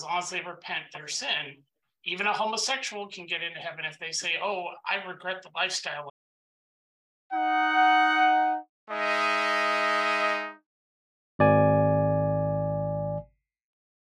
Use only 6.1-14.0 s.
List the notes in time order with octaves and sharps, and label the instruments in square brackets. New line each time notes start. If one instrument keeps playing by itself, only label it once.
[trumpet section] D#4 F#5
G#3 D#4 D#5 E5
[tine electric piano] G#1 D5 G#5